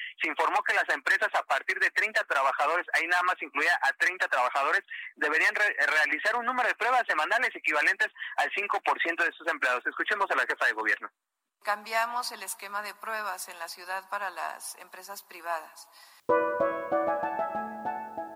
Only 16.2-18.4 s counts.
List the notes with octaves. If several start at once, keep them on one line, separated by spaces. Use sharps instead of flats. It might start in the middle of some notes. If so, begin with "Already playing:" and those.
E4 B4 D5
E4 C#5 E5
E4 D5 F#5
E5 G#5
E4 F#5 A5
E5 G#5
A3 E5 G#5
E4 F#5 A5
E4 E5 G#5